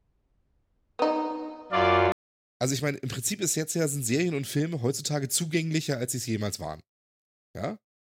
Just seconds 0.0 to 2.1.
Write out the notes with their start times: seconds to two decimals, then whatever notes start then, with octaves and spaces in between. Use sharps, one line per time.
0.99 B3 D#4
1.72 F#2 F4 D5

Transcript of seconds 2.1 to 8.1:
Also ich meine, im Prinzip ist jetzt ja sind Serien und Filme heutzutage zugänglicher, als sie es jemals waren. Ja?